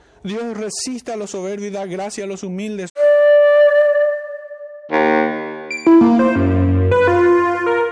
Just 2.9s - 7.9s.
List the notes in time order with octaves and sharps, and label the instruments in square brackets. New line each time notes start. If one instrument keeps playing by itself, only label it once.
[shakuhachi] D5
[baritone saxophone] D#2
[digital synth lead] D7
E4
A#3
C5
F#2
F#2
B4
F4
A#4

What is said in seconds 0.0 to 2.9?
Dios resiste a los soberbios y da gracia a los humildes.